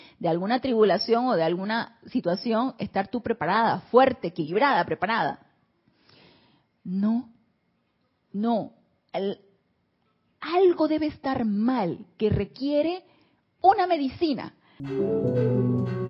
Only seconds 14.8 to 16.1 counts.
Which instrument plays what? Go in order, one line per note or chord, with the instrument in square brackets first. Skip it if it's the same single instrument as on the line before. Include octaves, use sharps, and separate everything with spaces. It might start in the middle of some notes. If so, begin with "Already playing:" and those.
Already playing: [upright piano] C#3
[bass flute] G4
[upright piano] G3 C#4 E4
[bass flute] A4
[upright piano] B2 [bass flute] B4
[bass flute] A4
[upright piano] B3 [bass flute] G4
[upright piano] G3 [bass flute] F#4
[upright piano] F#3